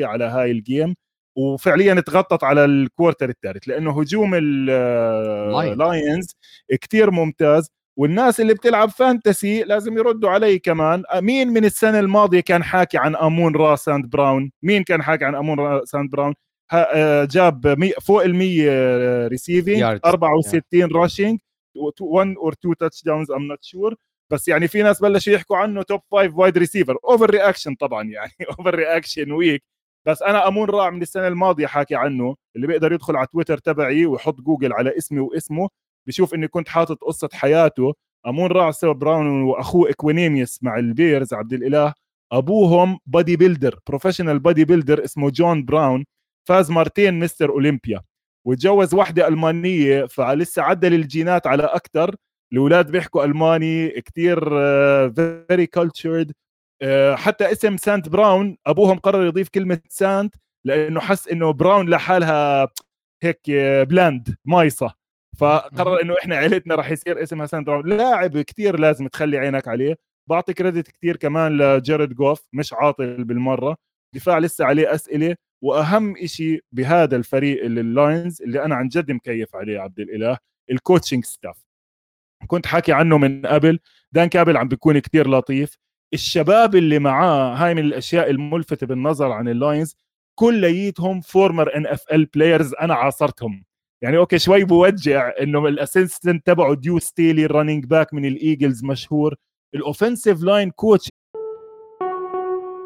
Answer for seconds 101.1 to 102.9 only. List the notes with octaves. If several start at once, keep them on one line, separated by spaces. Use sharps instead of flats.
A4
F#4
F#4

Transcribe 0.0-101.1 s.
على هاي ال game وفعليا تغطت على ال quarter الثالث لأنه هجوم ال Lions كثير ممتاز. والناس اللي بتلعب fantasy لازم يردوا علي كمان. مين من السنة الماضية كان حاكي عن أمون را سانت براون؟ مين كان حاكي عن أمون را سانت براون؟ جاب فوق ال 100 receiving 64 rushing 1 or 2 touchdowns I'm not sure بس يعني في ناس بلشوا يحكوا عنه top 5 wide receiver overreaction طبعا يعني. overreaction week بس أنا أمون را من السنة الماضية حاكي عنه اللي بيقدر يدخل على تويتر تبعي ويحط جوجل على اسمي واسمه بشوف إني كنت حاطط قصة حياته. أمون را سانت براون وأخوه اكوينيميوس مع ال Bears عبد الإله. أبوهم bodybuilder professional bodybuilder اسمه جون براون. فاز مرتين Mr. Olympia وتجوز واحدة ألمانية فلسه عدل الجينات على أكثر الأولاد بيحكوا ألماني كتير very cultured uh, حتى اسم سانت براون أبوهم قرر يضيف كلمة سانت لأنه حس إنه براون لحالها هيك bland مايصة. فقرر إنه إحنا عيلتنا راح يصير اسمها سانت براون. لاعب كتير لازم تخلي عينك عليه. بعطي credit كتير كمان لجيرد جوف مش عاطل بالمرة. دفاع لسه عليه أسئلة. وأهم شيء بهذا الفريق اللي ال Lions اللي أنا عن جد مكيف عليه عبد الإله ال coaching staff كنت حكي عنه من قبل دان كامبل عم بيكون كتير لطيف. الشباب اللي معاه هاي من الأشياء الملفتة بالنظر عن ال Lions كليتهم former NFL players أنا عاصرتهم. يعني okay شوي بوجع إنه ال assistant تبعه ديوس ستيلي ال running back من ال Eagles مشهور. ال offensive line coach